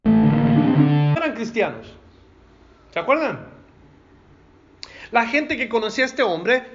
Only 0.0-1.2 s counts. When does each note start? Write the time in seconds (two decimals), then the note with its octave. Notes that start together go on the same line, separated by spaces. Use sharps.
0.05 A1 A3
0.23 D3
0.31 A#3
0.40 A1
0.57 A1 D4
0.68 C4
0.75 D3 D4